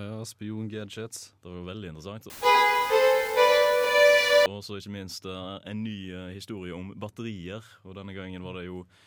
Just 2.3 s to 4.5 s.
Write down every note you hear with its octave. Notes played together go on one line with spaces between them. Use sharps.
G#4 B4
A4 C5
B4 D5
B4 D5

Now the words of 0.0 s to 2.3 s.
Ja, Spion-gadgets. Det var veldig interessant.